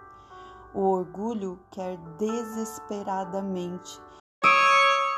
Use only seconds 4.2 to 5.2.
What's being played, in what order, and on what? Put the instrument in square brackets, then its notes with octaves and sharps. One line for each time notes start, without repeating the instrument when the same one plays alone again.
[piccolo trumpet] C#5 [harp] D#6 E6 D7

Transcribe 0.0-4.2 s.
O orgulho quer desesperadamente